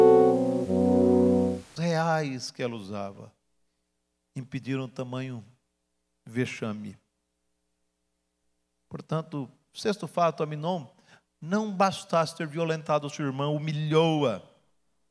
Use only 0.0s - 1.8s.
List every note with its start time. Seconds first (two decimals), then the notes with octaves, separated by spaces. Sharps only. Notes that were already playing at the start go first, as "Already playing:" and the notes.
Already playing: B2 F#3 C4 F#4 A4
0.65 F#2 F#3 B3